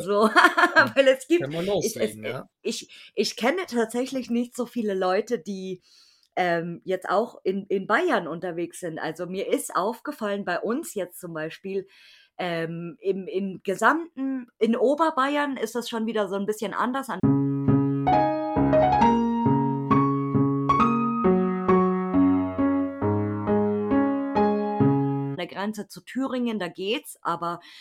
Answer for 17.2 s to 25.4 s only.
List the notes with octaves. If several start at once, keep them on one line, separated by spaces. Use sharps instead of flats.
C#3
C#3
F#5
D#4 G#5
C#2
D#5
F#5
G#5
A#3 A#5
C#3
C#3 C#6
C#3
C#6
A#3 D#6
F#3
F#3 C#6
F#2
C#4
G#2
G#3
C#4
G#3 G#5
C#3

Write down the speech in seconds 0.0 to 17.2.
So. weil es gibt, ich, es, ja? ich, ich kenne tatsächlich nicht so viele Leute, die ähm, jetzt auch in, in Bayern unterwegs sind. Also mir ist aufgefallen, bei uns jetzt zum Beispiel, ähm, im, im gesamten, in Oberbayern ist das schon wieder so ein bisschen anders, an